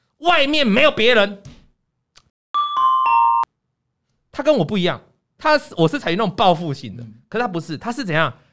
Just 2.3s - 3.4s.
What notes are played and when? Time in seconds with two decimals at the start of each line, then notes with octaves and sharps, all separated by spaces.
2.54 D6
2.77 C6
3.06 A#5